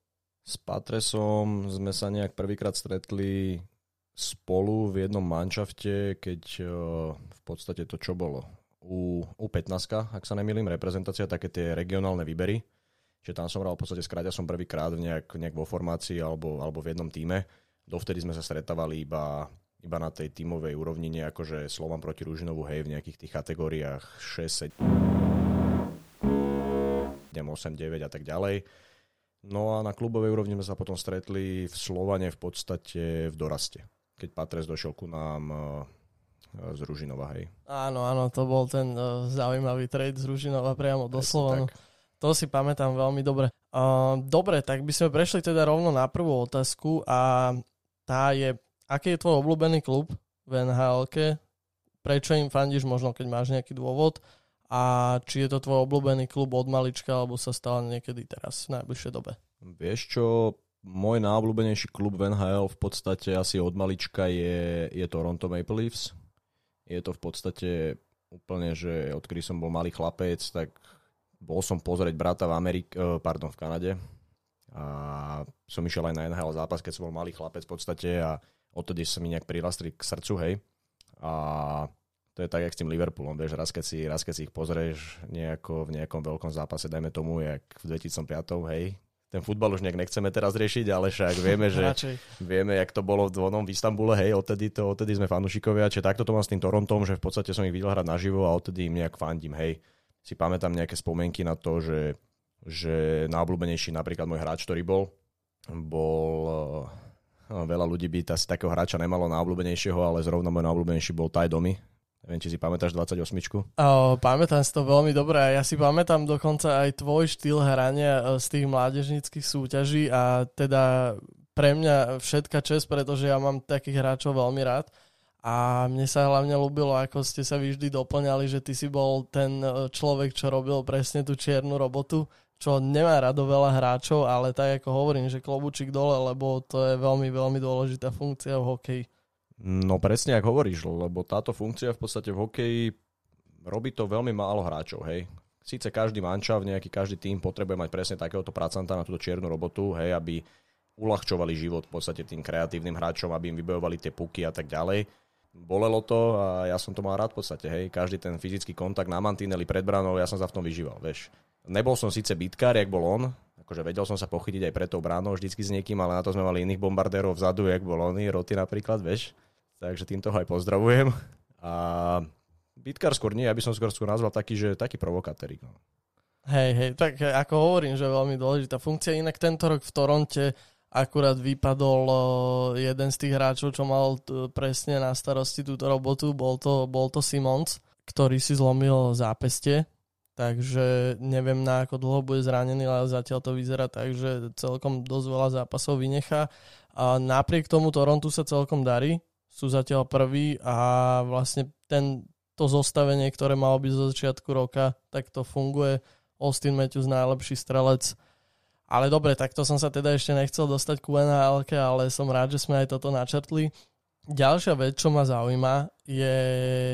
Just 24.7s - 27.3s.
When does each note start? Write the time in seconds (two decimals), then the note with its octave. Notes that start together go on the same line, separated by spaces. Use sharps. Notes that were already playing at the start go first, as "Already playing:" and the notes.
24.81 E2 G2 B2
26.23 C#2 G#3